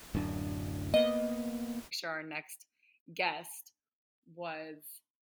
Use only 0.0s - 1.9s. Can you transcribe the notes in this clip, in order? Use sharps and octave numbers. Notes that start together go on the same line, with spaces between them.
D1 F#2 D4
A#3 B3 D#5